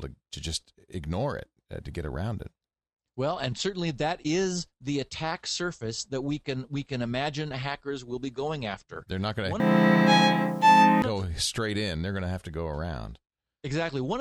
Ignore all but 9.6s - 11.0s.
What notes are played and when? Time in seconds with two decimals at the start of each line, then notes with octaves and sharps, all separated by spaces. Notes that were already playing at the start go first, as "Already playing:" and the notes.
Already playing: D3 F3 G#3 C4 E4
10.07 G#5
10.62 F3 G#3 C4 D#4 A5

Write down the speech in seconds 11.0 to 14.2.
go of- straight in; they're going to have to go around. Exactly. One